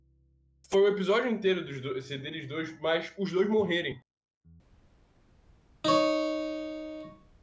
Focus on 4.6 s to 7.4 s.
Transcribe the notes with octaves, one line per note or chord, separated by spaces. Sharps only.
D#4 C#5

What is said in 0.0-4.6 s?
foi o episódio inteiro dos dois, deles dois, mas os dois morrerem.